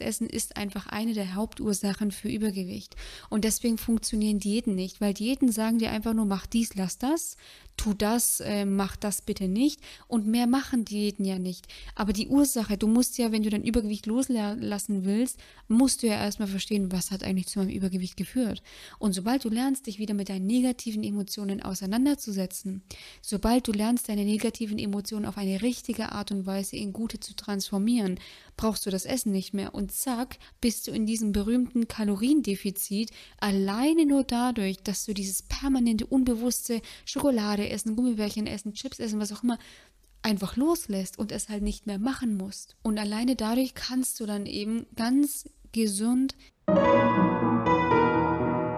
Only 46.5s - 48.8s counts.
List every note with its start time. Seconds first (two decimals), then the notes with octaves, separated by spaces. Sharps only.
46.68 B1 D#5
46.76 C#5
46.84 B4
46.93 A#2 C#5
47.17 B1
47.42 A#2
47.66 E2 B4
47.91 B2 A#4
48.16 E2
48.40 B2